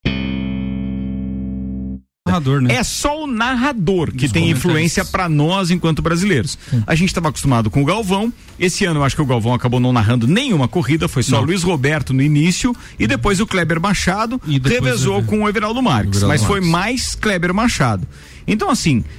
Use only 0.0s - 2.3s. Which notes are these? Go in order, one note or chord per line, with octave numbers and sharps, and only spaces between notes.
C2 A2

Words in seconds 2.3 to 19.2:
narrador, né? É só o narrador que Os tem influência para nós enquanto brasileiros. A gente estava acostumado com o Galvão. Esse ano eu acho que o Galvão acabou não narrando nenhuma corrida, foi só o Luiz Roberto no início e depois o Kleber Machado revezou o- com o Everaldo Marques, Everaldo mas foi Marques. mais Kleber Machado. Então assim,